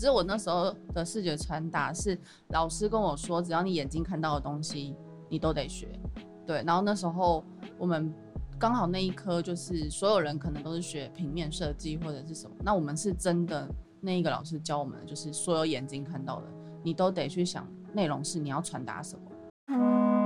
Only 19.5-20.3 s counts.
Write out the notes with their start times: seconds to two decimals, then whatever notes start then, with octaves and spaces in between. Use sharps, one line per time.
19.69 C#4
19.74 G#3 B3